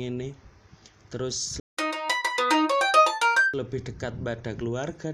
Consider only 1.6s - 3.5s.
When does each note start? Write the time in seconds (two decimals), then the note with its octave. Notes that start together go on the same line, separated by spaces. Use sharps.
1.78 D#4
1.93 D#4
2.10 B5
2.25 B5
2.38 B3
2.51 D#4
2.69 C#5
2.81 G5
2.94 D#5
3.06 A5
3.21 A#4
3.36 G6